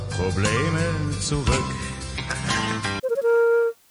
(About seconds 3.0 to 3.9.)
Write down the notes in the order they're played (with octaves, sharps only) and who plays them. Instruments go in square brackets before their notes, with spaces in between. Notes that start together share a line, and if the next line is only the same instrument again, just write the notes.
[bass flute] C5
A#4
C#5
A#4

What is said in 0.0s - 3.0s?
Probleme zurück.